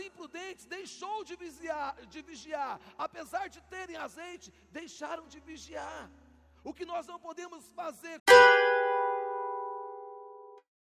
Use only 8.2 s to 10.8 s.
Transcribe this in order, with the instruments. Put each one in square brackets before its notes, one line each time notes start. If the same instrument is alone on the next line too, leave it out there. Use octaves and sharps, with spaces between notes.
[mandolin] G4 G#4 B4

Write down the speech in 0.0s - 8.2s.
imprudentes deixou de vigiar, de vigiar, apesar de terem azeite, deixaram de vigiar. O que nós não podemos fazer